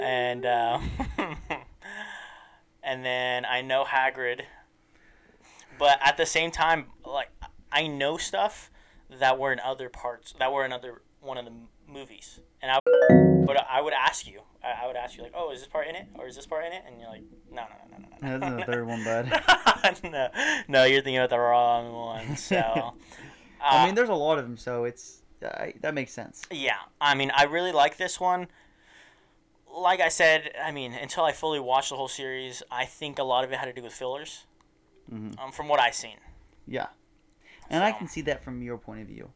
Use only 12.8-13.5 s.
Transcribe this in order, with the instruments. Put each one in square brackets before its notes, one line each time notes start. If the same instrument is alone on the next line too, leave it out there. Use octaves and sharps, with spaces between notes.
[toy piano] B4
C#5
D#5
[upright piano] F2 D#3 F#3 [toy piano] F5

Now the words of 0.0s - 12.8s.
and uh, and then I know Hagrid, but at the same time, like I know stuff that were in other parts that were in other one of the movies, and I